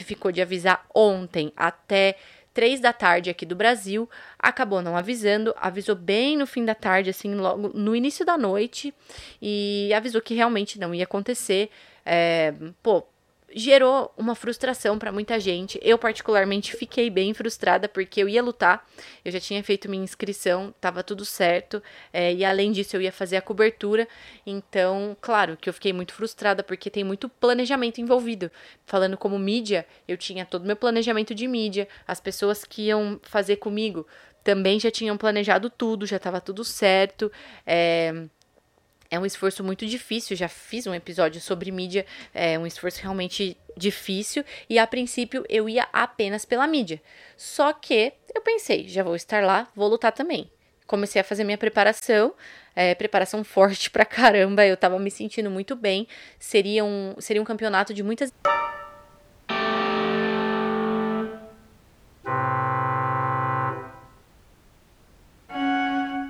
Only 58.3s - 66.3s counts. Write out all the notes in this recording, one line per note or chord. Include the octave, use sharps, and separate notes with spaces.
D5 A#5 E6
A3 G4
A2 C3 C4 B4
C#4 F#5